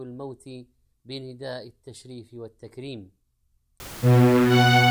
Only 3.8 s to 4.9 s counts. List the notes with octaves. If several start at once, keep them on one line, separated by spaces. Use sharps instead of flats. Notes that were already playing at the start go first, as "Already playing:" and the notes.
B2
F#5